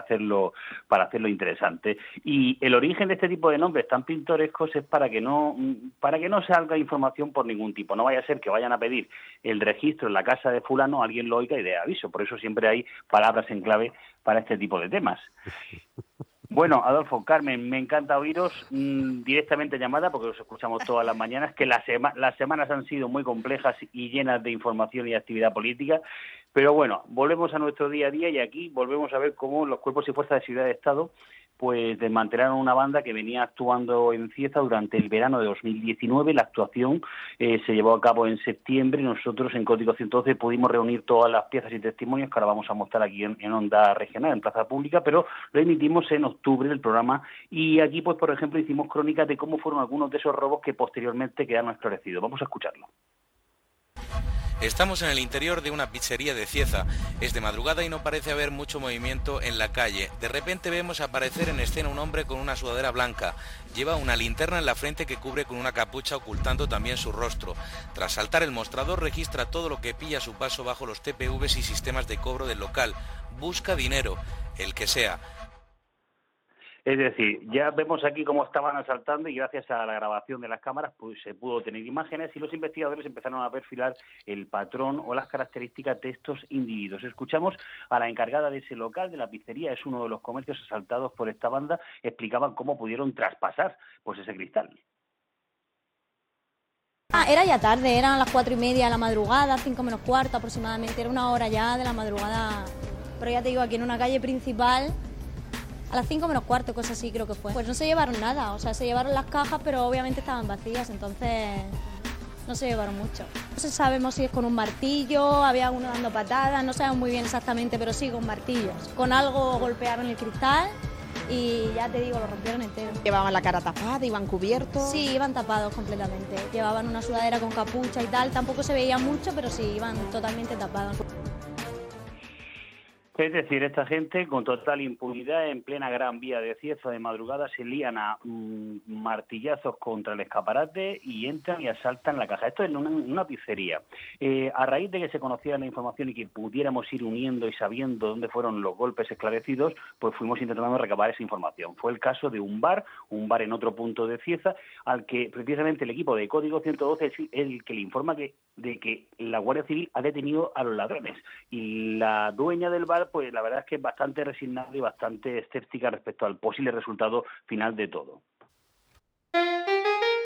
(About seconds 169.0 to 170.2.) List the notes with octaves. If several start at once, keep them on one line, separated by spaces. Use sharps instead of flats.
F4
G4
G#4
A#4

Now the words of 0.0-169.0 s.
hacerlo para hacerlo interesante. Y el origen de este tipo de nombres tan pintorescos es para que no para que no salga información por ningún tipo. No vaya a ser que vayan a pedir el registro en la casa de fulano, alguien lo oiga y dé aviso. Por eso siempre hay palabras en clave para este tipo de temas. Bueno, Adolfo, Carmen, me encanta oíros mm, directamente llamada porque os escuchamos todas las mañanas, que las, las semanas han sido muy complejas y llenas de información y actividad política, pero bueno, volvemos a nuestro día a día y aquí volvemos a ver cómo los cuerpos y fuerzas de Ciudad de Estado pues desmantelaron una banda que venía actuando en Cieza durante el verano de 2019. La actuación eh, se llevó a cabo en septiembre y nosotros en Código 112 pudimos reunir todas las piezas y testimonios que ahora vamos a mostrar aquí en, Onda Regional, en Plaza Pública, pero lo emitimos en octubre el programa y aquí, pues por ejemplo, hicimos crónicas de cómo fueron algunos de esos robos que posteriormente quedaron esclarecidos. Vamos a escucharlo. Estamos en el interior de una pizzería de Cieza. Es de madrugada y no parece haber mucho movimiento en la calle. De repente vemos aparecer en escena un hombre con una sudadera blanca. Lleva una linterna en la frente que cubre con una capucha ocultando también su rostro. Tras saltar el mostrador registra todo lo que pilla a su paso bajo los TPVs y sistemas de cobro del local. Busca dinero, el que sea. Es decir, ya vemos aquí cómo estaban asaltando y gracias a la grabación de las cámaras pues se pudo tener imágenes y los investigadores empezaron a perfilar el patrón o las características de estos individuos. Escuchamos a la encargada de ese local, de la pizzería, es uno de los comercios asaltados por esta banda, explicaban cómo pudieron traspasar pues ese cristal. Ah, era ya tarde, eran las cuatro y media de la madrugada, cinco menos cuarto aproximadamente, era una hora ya de la madrugada. Pero ya te digo, aquí en una calle principal, a las cinco menos cuarto, cosas así creo que fue. Pues no se llevaron nada, o sea, se llevaron las cajas, pero obviamente estaban vacías, entonces no se llevaron mucho. No sé, sabemos si es con un martillo, había uno dando patadas, no sabemos muy bien exactamente, pero sí con martillos. Con algo golpearon el cristal y ya te digo, lo rompieron entero. Llevaban la cara tapada, iban cubiertos. Sí, iban tapados completamente. Llevaban una sudadera con capucha y tal. Tampoco se veía mucho, pero sí, iban totalmente tapados. Es decir, esta gente con total impunidad en plena gran vía de Cieza de madrugada se lían a mm, martillazos contra el escaparate y entran y asaltan la caja. Esto es una, una pizzería. Eh, a raíz de que se conocía la información y que pudiéramos ir uniendo y sabiendo dónde fueron los golpes esclarecidos, pues fuimos intentando recabar esa información. Fue el caso de un bar, un bar en otro punto de Cieza, al que precisamente el equipo de Código 112 es el que le informa que de que la Guardia Civil ha detenido a los ladrones y la dueña del bar pues la verdad es que es bastante resignada y bastante escéptica respecto al posible resultado final de todo.